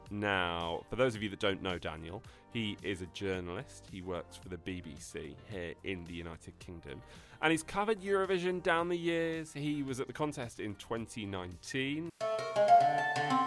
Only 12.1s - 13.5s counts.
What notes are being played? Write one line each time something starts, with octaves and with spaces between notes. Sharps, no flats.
A3
A#4
G#3
A#3
D3
A5
D3
C4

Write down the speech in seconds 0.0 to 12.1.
Now, for those of you that don't know Daniel, he is a journalist. He works for the BBC here in the United Kingdom. And he's covered Eurovision down the years. He was at the contest in 2019.